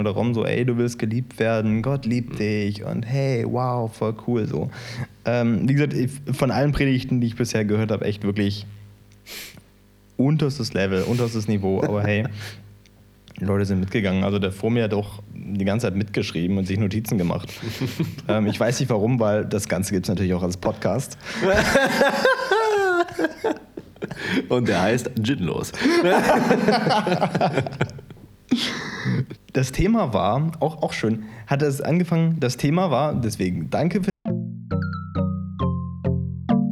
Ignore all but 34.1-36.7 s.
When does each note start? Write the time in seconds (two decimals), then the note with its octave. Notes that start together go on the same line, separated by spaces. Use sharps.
34.25 A#2 F3 A3
34.71 F#2 D#3 F#3 E6
34.82 F6
34.93 E6
35.15 F#2 D#3 F#3 D#6
35.59 F2 C3 F3 C6
36.05 F2 C3 F3
36.49 D3 G3 A#3